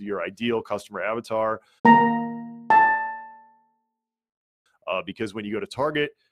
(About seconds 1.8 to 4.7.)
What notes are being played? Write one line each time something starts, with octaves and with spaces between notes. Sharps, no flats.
A#3 A#5
A5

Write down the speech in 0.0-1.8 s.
your ideal customer avatar